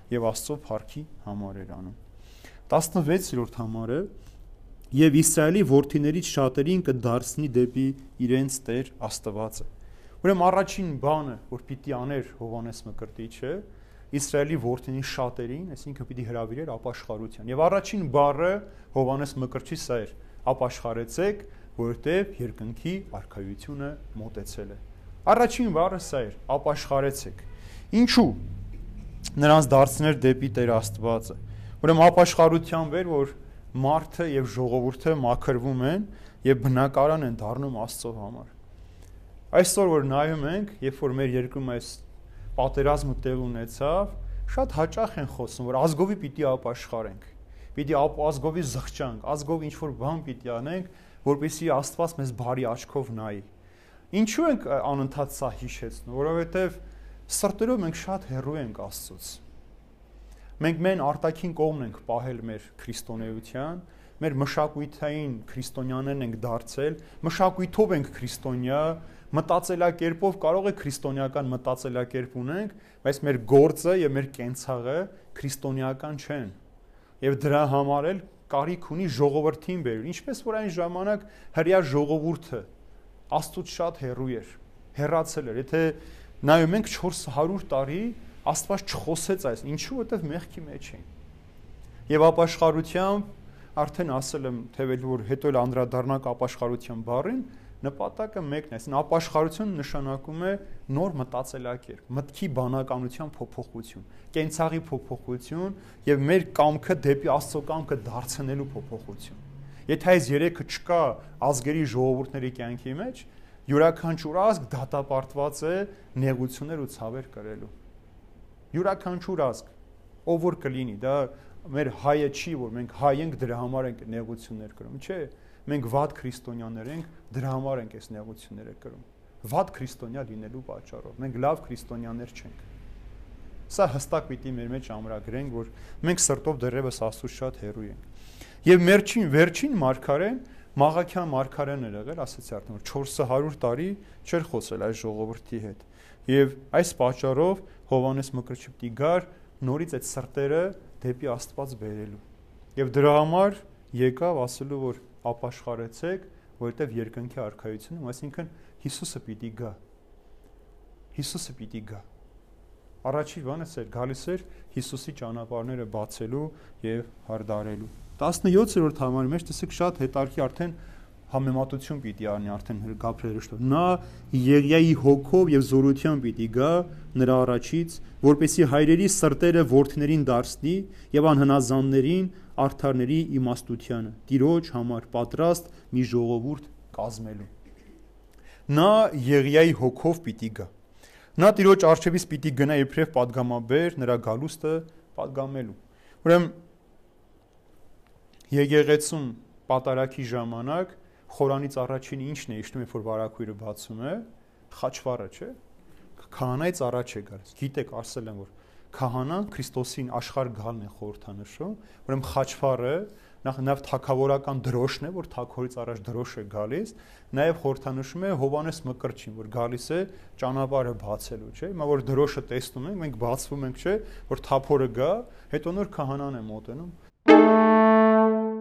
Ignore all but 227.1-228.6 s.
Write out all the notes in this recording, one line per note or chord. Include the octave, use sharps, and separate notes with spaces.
A3 D#4 G#4 A4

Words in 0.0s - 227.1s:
եւ Աստծո փառքի համար էր անում 16-րդ համարը. Եւ Իսրայելի որդիներից շատերին կդարձնի դեպի իրենց Տեր Աստվածը ուրեմն առաջին բանը որ պիտի աներ Հովանես Մկրտիչը Իսրայելի որդինի շատերին այսինքն պիտի հրավիրեր ապաշխարության եւ առաջին բառը Հովանես Մկրտչի սա էր. Ապաշխարեցեք, որովհետև երկնքի արքայությունը մոտեցել է։ Առաջին բառը սա էր՝ ապաշխարեցեք։ Ինչու։ Նրանց դարձներ դեպի Տեր Աստվածը։ Ուրեմն ապաշխարությամբ էր, որ մարդը եւ ժողովուրդը մաքրվում են եւ բնակարան են դառնում Աստծո համար։ Այսօր որ նայում ենք, երբ որ մեր երկրում այս պատերազմը տեղ ունեցավ, շատ հաճախ են խոսում, որ ազգովի պիտի ապաշխարենք պիտի ազգովի զղջանք, ազգով ինչ որ բան պիտի անենք, որպեսզի Աստված մեզ բարի աչքով նայի։ Ինչու ենք անընդհատ սա հիշեցնում, որովհետև սրտերով մենք շատ հեռու ենք Աստծոց։ Մենք մեն արտաքին կողմն ենք պահել մեր քրիստոնեության, մեր մշակույթային քրիստոնյաներն ենք դարձել, մշակույթով ենք քրիստոնյա, մտածելակերպով կարող է քրիստոնեական մտածելակերպ ունենք, բայց մեր գործը եւ մեր կենցաղը քրիստոնեական չեն։ Եվ դրա համար էլ կարիք ունի ժողովրդին բերել, ինչպես որ այն ժամանակ հрья ժողովուրդը աստծուց շատ հեռու էր հեռացել էր եթե նայում ենք 400 տարի աստված չխոսեց այս ինչու որտեվ մեղքի մեջ էին եւ ապաշխարությամբ արդեն ասել եմ թեվել որ հետո էլ անդրադառնանք ապաշխարության բառին նպատակը մեկն է, այսինքն ապաշխարություն նշանակում է նոր մտածելակերպ, մտքի բանականության փոփոխություն, կենցաղի փոփոխություն եւ մեր կամքը դեպի Աստծո կամքը դարձնելու փոփոխություն։ Եթե այս երեքը չկա ազգերի ժողովուրդների կյանքի մեջ, յուրաքանչյուր ազգ դատապարտված է նեղություններ ու ցավեր կրելու։ Յուրաքանչյուր ազգ ով որ կլինի, դա մեր հայը չի, որ մենք հայ ենք դրա համար ենք նեղություններ կրում, չէ՞ մենք վատ քրիստոնյաներ ենք, դրա համար ենք այս նեղությունները կրում։ Վատ քրիստոնյա լինելու պատճառով մենք լավ քրիստոնյաներ չենք։ Սա հստակ պիտի մեր մեջ ամրագրենք, որ մենք սրտով դեռևս Աստծուց շատ հեռու ենք։ Եվ վերջին վերջին մարգարեն Մաղաքյան մարգարեն էր եղել, ասացի արդեն որ 400 տարի չէր խոսել այս ժողովրդի հետ։ Եվ այս պատճառով Հովանես Մկրտչի գար նորից այդ սրտերը դեպի Աստված բերելու։ Եվ դրա համար եկավ ասելու որ ապաշխարեցեք, որովհետև երկնքի արքայությունում, այսինքն Հիսուսը պիտի գա։ Հիսուսը պիտի գա։ Առաջի բանը էր գալիս էր Հիսուսի ճանապարհները բացելու եւ հարդարելու։ 17-րդ համարի մեջ տեսեք շատ հետարքի արդեն համեմատություն պիտի արնի արդեն Գաբրիել Ռշտով։ Նա Եղիայի հոգով եւ զորությամբ պիտի գա նրա առաջից, որպեսի հայրերի սրտերը worthներին դարձնի եւ անհնազաններին արթարների իմաստությունը, տիրոջ համար պատրաստ մի ժողովուրդ կազմելու։ Նա Եղիայի հոգով պիտի գա։ Նա տիրոջ արժևից պիտի գնա իբրև падգամաբեր նրա գալուստը падգամելու։ Ուրեմն Եղեղեցում պատարակի ժամանակ խորանից առաջինը ի՞նչն է իշտում, երբ որ վարակույրը բացում է, խաչվառը, չէ՞։ Քահանայից առաջ է գալիս։ Գիտեք, ասել են, որ քահանան Քրիստոսին աշխարհ գալն է խորհրդանշում, ուրեմն խաչվառը նախ նաև թակավորական դրոշն է, որ թակորից առաջ դրոշ է գալիս, նաև խորհրդանշում է Հովանես Մկրտչին, որ գալիս է ճանապարհը բացելու, չէ՞։ Հիմա որ դրոշը տեսնում ենք, մենք բացվում ենք, չէ՞, որ թափորը գա, հետո նոր քահանան է մոտենում